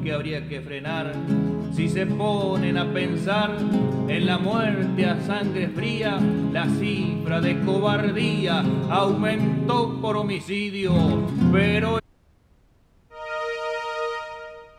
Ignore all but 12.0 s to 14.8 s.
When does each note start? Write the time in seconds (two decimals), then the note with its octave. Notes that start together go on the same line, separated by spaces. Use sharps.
13.10 A#4 D#5